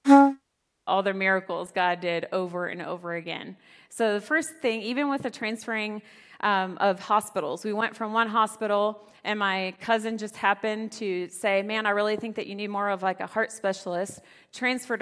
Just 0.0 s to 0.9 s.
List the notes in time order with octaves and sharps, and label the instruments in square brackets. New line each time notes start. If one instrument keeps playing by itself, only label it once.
[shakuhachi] C#4